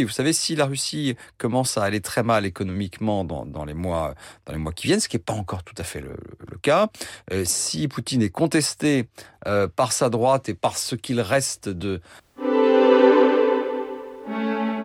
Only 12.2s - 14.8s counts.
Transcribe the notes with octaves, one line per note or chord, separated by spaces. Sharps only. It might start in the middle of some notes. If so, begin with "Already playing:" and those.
C4 D4 G4 A4 B4
A3 C#4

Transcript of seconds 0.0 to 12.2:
vous savez, si la Russie commence à aller très mal économiquement dans, dans les mois dans les mois qui viennent, ce qui n'est pas encore tout à fait le, cas, euh, si Poutine est contesté euh, par sa droite et par ce qu'il reste de